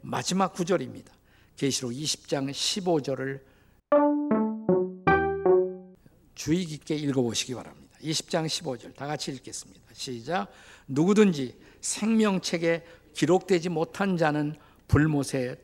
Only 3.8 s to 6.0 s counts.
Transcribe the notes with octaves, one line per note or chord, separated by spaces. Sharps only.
D4
A3
F#3
E2 G4 G5
F#3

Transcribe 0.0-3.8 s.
마지막 구절입니다. 계시록 20장 15절을